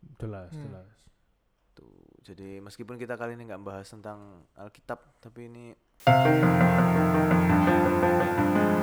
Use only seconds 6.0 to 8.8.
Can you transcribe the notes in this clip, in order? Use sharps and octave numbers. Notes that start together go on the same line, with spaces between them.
C3 F5
D#3
F2
F2
F2
D#3
D#3
F2
G2
F3
F3
F3
F3
G2
G#3